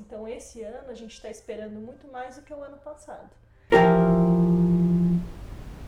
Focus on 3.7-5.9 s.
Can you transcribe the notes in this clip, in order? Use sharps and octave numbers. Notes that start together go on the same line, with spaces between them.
E3 F3 G4 A#4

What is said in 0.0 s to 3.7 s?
Então, esse ano a gente está esperando muito mais do que o ano passado.